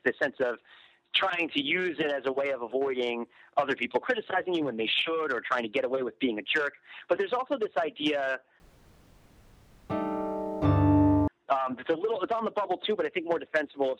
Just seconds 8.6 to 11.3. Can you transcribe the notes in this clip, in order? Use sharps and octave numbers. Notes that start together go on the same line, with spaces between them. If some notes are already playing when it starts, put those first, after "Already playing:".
G3 A3 D#4
D2 G2 A3 D4 D#4 A5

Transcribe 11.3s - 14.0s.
Um, it's a little, it's on the bubble too, but I think more defensible of